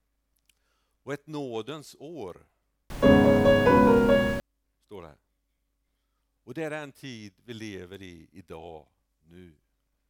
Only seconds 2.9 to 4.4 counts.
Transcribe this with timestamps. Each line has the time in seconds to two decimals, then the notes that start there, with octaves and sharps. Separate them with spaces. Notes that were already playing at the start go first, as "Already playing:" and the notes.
3.02 G#1 F#2 C#3 G#3 B3 C#5
3.24 C#5
3.45 C#5
3.66 C#2 B2 F#3 C#4 B4
3.87 A#4
4.09 C#5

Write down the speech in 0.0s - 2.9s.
Och ett nådens år,